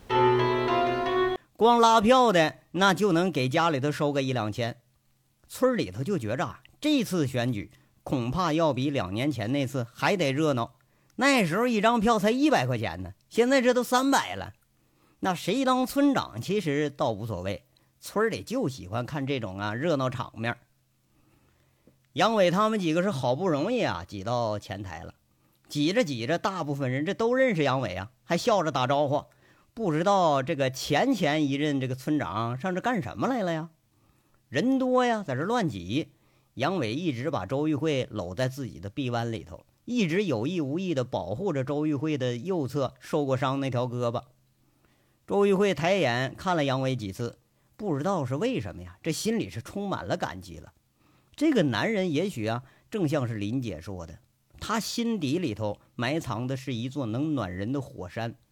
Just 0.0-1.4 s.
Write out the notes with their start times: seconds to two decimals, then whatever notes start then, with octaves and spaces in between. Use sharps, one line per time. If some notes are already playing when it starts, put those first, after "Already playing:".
0.10 B2 G#3 C4 A4
0.39 E4
0.68 F4
0.87 F4
1.06 F#4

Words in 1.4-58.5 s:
光拉票的那就能给家里头收个一两千。村里头就觉着啊，这次选举恐怕要比两年前那次还得热闹。那时候一张票才一百块钱呢，现在这都三百了。那谁当村长其实倒无所谓，村里就喜欢看这种啊热闹场面。杨伟他们几个是好不容易啊挤到前台了，挤着挤着，大部分人这都认识杨伟啊，还笑着打招呼。不知道这个前前一任这个村长上这干什么来了呀？人多呀，在这乱挤。杨伟一直把周玉慧搂在自己的臂弯里头，一直有意无意的保护着周玉慧的右侧受过伤那条胳膊。周玉慧抬眼看了杨伟几次，不知道是为什么呀，这心里是充满了感激了。这个男人也许啊，正像是林姐说的，他心底里头埋藏的是一座能暖人的火山，